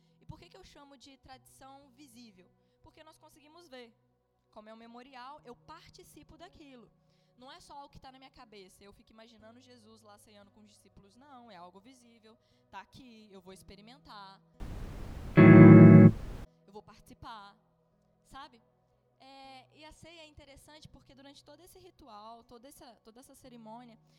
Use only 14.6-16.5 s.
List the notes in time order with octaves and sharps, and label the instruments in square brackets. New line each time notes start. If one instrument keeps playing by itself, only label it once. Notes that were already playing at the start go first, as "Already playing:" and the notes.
[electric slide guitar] A2 D#3 E3 F#3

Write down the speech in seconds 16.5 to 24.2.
eu vou participar. Sabe? É, e a ceia é interessante porque durante todo esse ritual, toda essa, toda essa cerimônia,